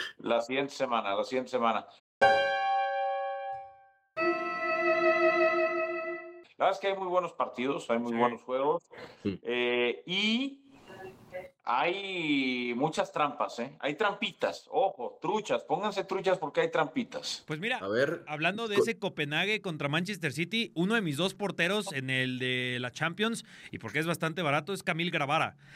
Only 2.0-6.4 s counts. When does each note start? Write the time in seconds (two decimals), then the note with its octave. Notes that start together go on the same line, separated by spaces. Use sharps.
2.22 C#5 G5 G6
4.17 F4 E5